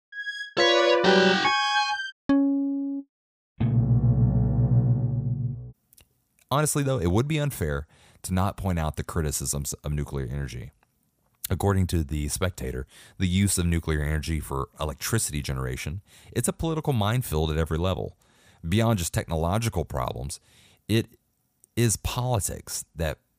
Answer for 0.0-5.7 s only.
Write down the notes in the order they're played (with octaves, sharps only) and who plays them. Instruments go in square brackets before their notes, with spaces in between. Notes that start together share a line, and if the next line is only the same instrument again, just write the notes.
[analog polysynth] G#6
[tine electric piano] F4 B6 [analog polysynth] B4 D5 [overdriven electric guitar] C#5
[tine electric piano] F#3 G3 [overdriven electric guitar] F#4 G5
[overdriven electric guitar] G#5 [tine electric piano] C#6 [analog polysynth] G6
[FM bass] C#4
[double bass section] B1 [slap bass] A#2 C#3 A3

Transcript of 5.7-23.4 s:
Honestly, though, it would be unfair to not point out the criticisms of nuclear energy. According to the Spectator, the use of nuclear energy for electricity generation, it's a political minefield at every level. Beyond just technological problems, it is politics that